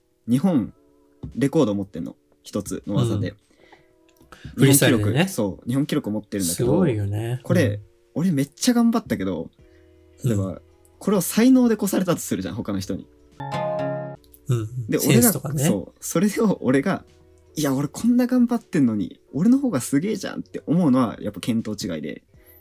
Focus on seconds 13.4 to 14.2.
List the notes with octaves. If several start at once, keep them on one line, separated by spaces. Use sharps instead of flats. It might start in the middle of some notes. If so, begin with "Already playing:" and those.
Already playing: C#3 A5
F3 G#3
C#3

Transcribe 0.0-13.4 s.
日本レコード持ってんの。一つの技で。フリースタイル日本記録、でねそう、日本記録持ってるんだけど、すごいよね。これ、俺めっちゃ頑張ったけど、例えば、これを才能で越されたとするじゃん、他の人に。